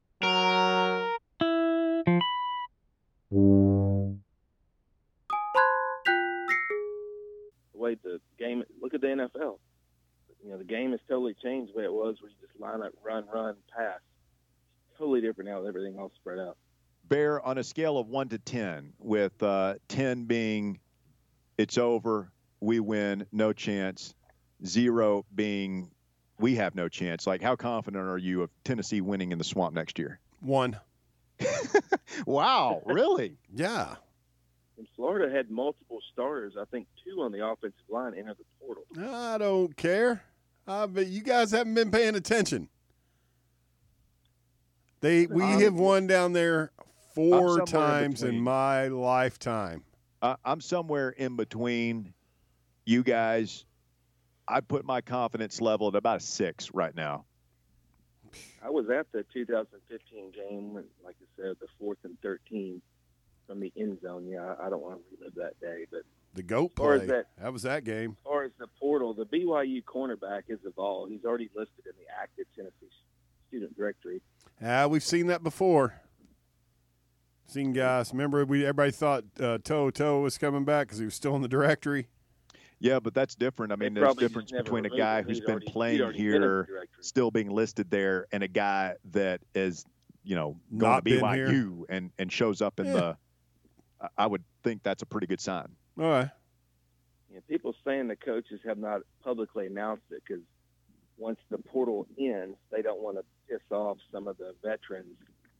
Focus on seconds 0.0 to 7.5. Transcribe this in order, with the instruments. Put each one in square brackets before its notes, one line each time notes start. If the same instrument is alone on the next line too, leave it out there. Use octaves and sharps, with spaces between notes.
[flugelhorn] F#3 [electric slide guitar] A#4
[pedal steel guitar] E4
F3
B5
[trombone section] G2
[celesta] G#5 D#6
C5 A5 B5 C6 F#6 G#6
F4 G5 F#6 G6 B6 F7
E6 A#6 C7 C#7
G#4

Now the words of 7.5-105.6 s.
The way the game. Look at the NFL. You know, the game has totally changed the way it was, where you just line up, run, run, pass. It's totally different now with everything all spread out. Bear on a scale of one to ten, with uh, ten being it's over, we win, no chance, zero being we have no chance. Like, how confident are you of Tennessee winning in the swamp next year? One. Wow, really? Yeah. And Florida had multiple starters. I think two on the offensive line entered the portal. I don't care. I bet you guys haven't been paying attention. They we Um, have won down there four somewhere in times in my lifetime. I, I'm somewhere in between you guys. I put my confidence level at about a six right now. I was at the 2015 game, when, like I said, the fourth and 13 from the end zone. Yeah, I I don't want to relive that day. But The goat Or is play. that- that was that game. as far as the portal, the BYU cornerback is evolved. He's already listed in the active Tennessee student directory. Ah, we've seen that before. Seen guys. Remember, we everybody thought uh, Toe Toe was coming back because he was still in the directory. Yeah, but that's different. I mean, there's a difference between a guy who's been already- playing already been here, still being listed there, and a guy that is, you know, going Not to been BYU and and shows up in Yeah. the. I- I would think that's a pretty good sign. All right. You know, people saying the coaches have not publicly announced it because once the portal ends, they don't want to piss off some of the veterans.